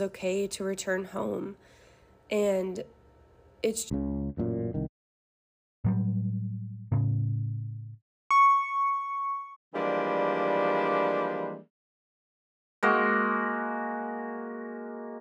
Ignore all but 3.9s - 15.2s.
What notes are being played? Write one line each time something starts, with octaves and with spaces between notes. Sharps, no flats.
C#2 C#3
A1 F#2 A#2
C2 D#3
A2 F#3 G3
A2 C#3
C#6
E3 F3 G3 G#3 A#3 D4
G#3 A#3 F#4